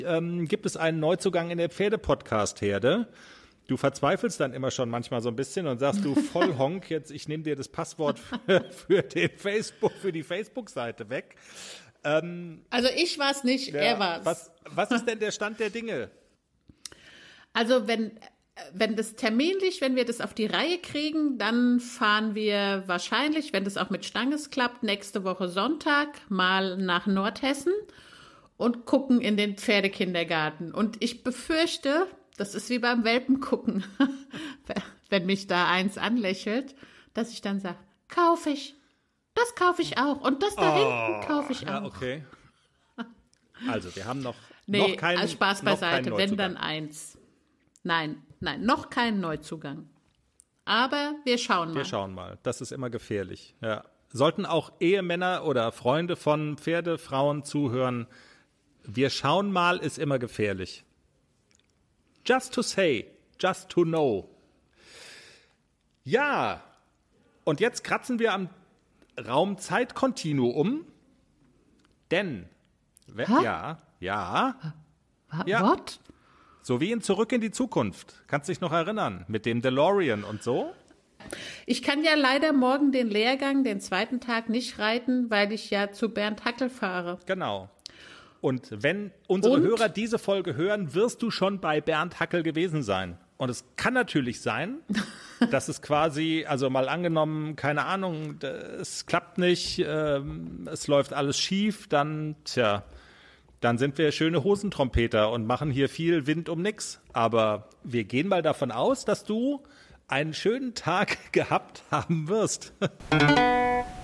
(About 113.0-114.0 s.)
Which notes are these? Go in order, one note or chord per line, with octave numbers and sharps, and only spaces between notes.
D#3
D3
D4
B3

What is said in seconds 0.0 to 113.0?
Ähm, gibt es einen Neuzugang in der Pferde-Podcast-Herde? Du verzweifelst dann immer schon manchmal so ein bisschen und sagst du voll Honk, jetzt ich nehme dir das Passwort für, für den Facebook, für die Facebook-Seite weg. also ich war es nicht, er war es. Was, was ist denn der Stand der Dinge? Also wenn, wenn das terminlich, wenn wir das auf die Reihe kriegen, dann fahren wir wahrscheinlich, wenn das auch mit Stanges klappt, nächste Woche Sonntag mal nach Nordhessen und gucken in den Pferdekindergarten. Und ich befürchte, das ist wie beim Welpen gucken, wenn mich da eins anlächelt, dass ich dann sage, kaufe ich. Das kaufe ich auch. Und das da hinten kaufe ich auch. Ja, okay. Also, wir haben noch, Nee, noch keinen also Spaß beiseite, wenn dann eins. Nein, nein, noch kein Neuzugang. Aber wir schauen mal. Wir schauen mal. Das ist immer gefährlich. Ja. Sollten auch Ehemänner oder Freunde von Pferdefrauen zuhören, wir schauen mal ist immer gefährlich. Just to say, just to know. Ja. Und jetzt kratzen wir am Raum-Zeit-Kontinuum. Denn, we- Ha? ja, ja, Wa- Ja. What? So wie in Zurück in die Zukunft. Kannst dich noch erinnern? Mit dem DeLorean und so? Ich kann ja leider morgen den Lehrgang, den zweiten Tag nicht reiten, weil ich ja zu Bernd Hackel fahre. Genau. Und wenn unsere Und? Hörer diese Folge hören, wirst du schon bei Bernd Hackel gewesen sein. Und es kann natürlich sein, dass es quasi, also mal angenommen, keine Ahnung, es klappt nicht, ähm, es läuft alles schief, dann, tja, dann sind wir schöne Hosentrompeter und machen hier viel Wind um nix. Aber wir gehen mal davon aus, dass du einen schönen Tag gehabt haben wirst.